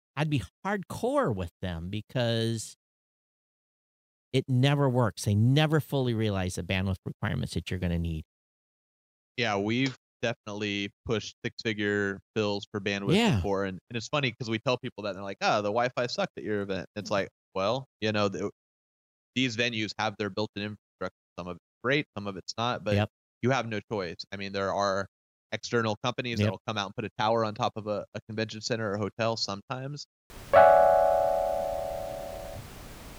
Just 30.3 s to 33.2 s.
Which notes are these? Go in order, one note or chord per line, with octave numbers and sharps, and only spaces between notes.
C#5 D5 E5 F#5 G#5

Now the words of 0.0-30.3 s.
I'd be hardcore with them because it never works. They never fully realize the bandwidth requirements that you're going to need. yeah, we've definitely pushed six figure bills for bandwidth Yeah. before. And, and it's funny because we tell people that and they're like, ah, the Wi Fi sucked at your event. It's like, well, you know, the, these venues have their built in infrastructure. Some of it's great, some of it's not, but Yep. you have no choice. I mean, there are external companies Yep. that'll come out and put a tower on top of a, a convention center or hotel sometimes.